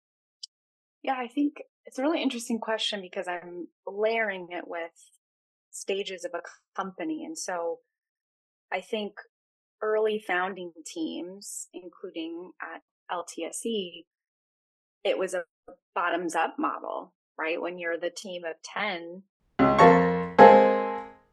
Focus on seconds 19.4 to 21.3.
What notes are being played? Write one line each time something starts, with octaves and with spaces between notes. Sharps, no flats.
C#2
F2 A#3 C5 A5 A#5 C#6
G#3 A#3 C4 G#4 A4 C5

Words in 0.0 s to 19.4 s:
Yeah, I think it's a really interesting question because I'm layering it with stages of a company. And so I think early founding teams, including at LTSE, it was a bottoms up model, right? When you're the team of 10